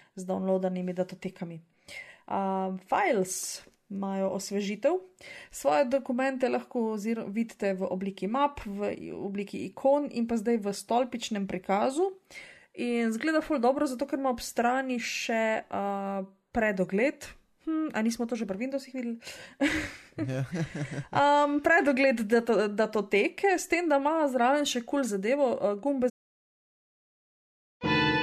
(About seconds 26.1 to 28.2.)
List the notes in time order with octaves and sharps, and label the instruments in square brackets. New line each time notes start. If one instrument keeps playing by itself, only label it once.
[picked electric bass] F1 D2 D#3 [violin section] B4 A5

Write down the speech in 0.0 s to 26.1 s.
zdownloadanimi datotekami. Uh, files imajo osvežitev. Svoje dokumente lahko vidite v obliki map, v obliki ikon in pa zdaj v stolpičnem prikazu. In zgleda ful dobro, zato ker ima ob strani še uh, predogled. Hm, a nismo to že pri Windowsih videli? um, predogled dato, datoteke, s tem, da ima zraven še kul cool zadevo, uh, gumbe